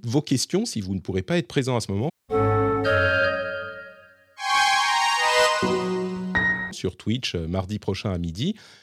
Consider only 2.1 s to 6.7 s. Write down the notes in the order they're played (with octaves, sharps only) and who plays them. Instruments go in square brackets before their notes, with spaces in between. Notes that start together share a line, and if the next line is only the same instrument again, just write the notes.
[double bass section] G#1 G#2 C#4 [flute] A4 [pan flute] F#5
[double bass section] F#2 [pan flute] C#5 [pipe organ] D#5 F6 G6
[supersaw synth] G5 G#5 C6 C#6
A#5
B4 D#5 C6 E7
[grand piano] F#3
A#6